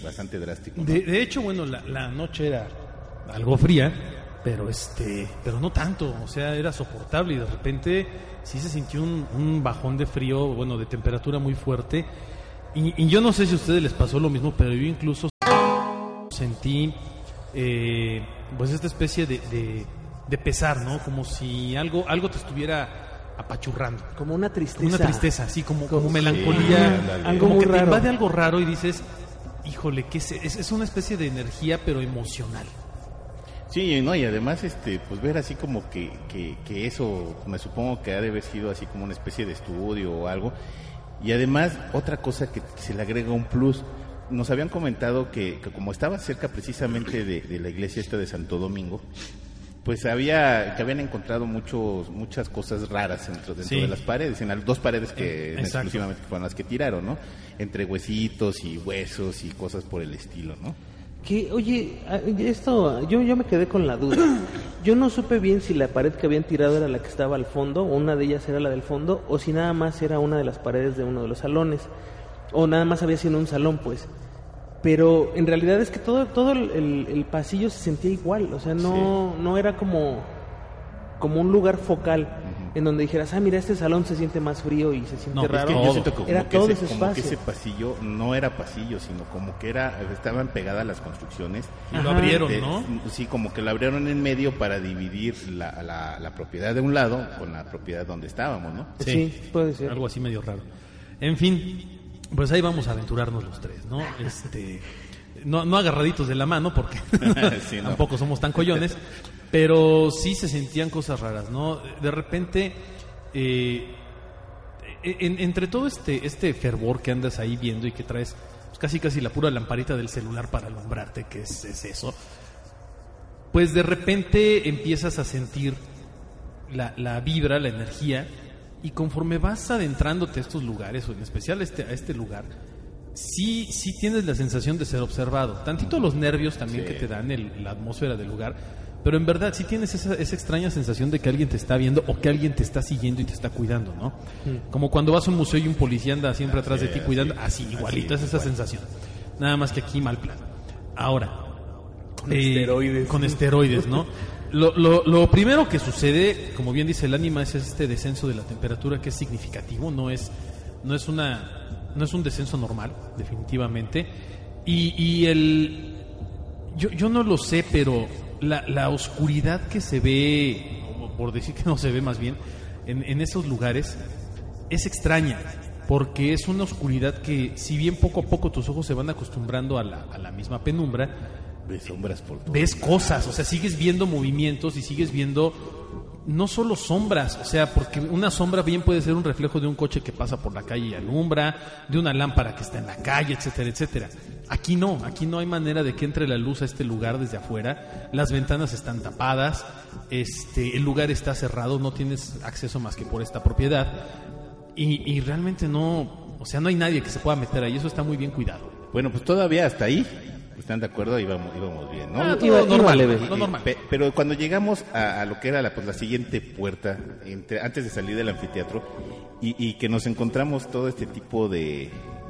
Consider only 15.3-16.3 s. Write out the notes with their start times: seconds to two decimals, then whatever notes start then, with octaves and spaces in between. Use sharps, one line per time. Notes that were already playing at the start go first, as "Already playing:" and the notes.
15.42 G4
15.46 B3
15.51 G#3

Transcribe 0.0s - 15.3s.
bastante drástico. ¿no? De, de hecho, bueno, la, la noche era algo fría, pero este, pero no tanto, o sea, era soportable y de repente sí se sintió un, un bajón de frío, bueno, de temperatura muy fuerte. Y, y yo no sé si a ustedes les pasó lo mismo, pero yo incluso